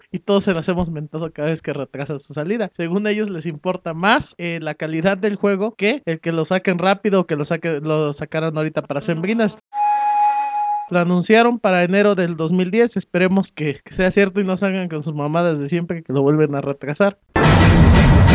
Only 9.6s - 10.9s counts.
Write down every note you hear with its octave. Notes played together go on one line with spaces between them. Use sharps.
G#5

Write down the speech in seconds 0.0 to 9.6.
Y todos se las hemos mentado cada vez que retrasa su salida. Según ellos les importa más eh, la calidad del juego que el que lo saquen rápido o que lo, saque, lo sacaron ahorita para Sembrinas.